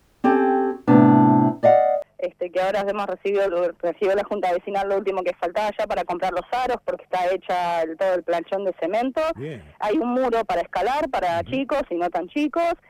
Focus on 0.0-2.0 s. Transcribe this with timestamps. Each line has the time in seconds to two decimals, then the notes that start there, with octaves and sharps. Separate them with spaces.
0.24 C4 C#4 G4 A4
0.87 A2 C3 B3 D4
1.63 D5 D#5 F5 F#5